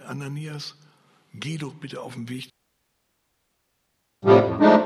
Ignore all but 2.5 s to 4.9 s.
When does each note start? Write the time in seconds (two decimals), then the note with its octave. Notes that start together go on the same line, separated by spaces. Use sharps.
4.25 A2 C3 F3 G3
4.45 F2 A2
4.60 F3 G#3 A3 D4 D#4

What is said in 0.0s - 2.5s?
Ananias, geh doch bitte auf dem Weg